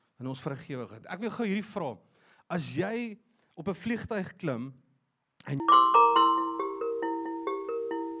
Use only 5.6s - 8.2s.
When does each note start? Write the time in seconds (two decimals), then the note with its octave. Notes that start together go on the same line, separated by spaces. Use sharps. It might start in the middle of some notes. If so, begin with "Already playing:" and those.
Already playing: E4
5.68 D6
5.72 G4 C6 E6
5.94 A#4 A#5 D6
6.16 E4 C6 E6
6.38 E4
6.59 G4
6.81 A#4
7.03 E4
7.25 E4
7.47 G4
7.69 A#4
7.91 E4